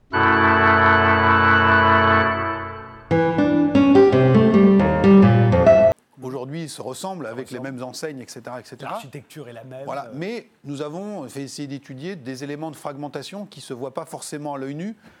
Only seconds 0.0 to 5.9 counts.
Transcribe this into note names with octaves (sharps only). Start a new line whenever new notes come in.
F#2 B2 A3 E4 A4 F#6
E3
D4
C#4
G4
C3
A3
G3
D#2
G3
A#2
F2
E5